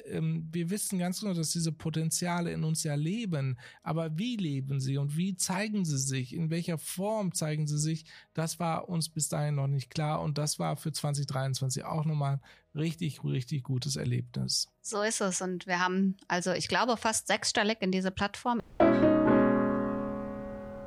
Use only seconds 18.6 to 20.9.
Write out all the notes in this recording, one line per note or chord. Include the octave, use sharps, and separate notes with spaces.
B2 G#3 C#4 E4
D#4
B2 G#3 C#4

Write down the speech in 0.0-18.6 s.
ähm, wir wissen ganz genau, dass diese Potenziale in uns ja leben. Aber wie leben sie und wie zeigen sie sich? In welcher Form zeigen sie sich? Das war uns bis dahin noch nicht klar und das war für 2023 auch nochmal richtig, richtig gutes Erlebnis. So ist es. Und wir haben also, ich glaube, fast sechsstellig in diese Plattform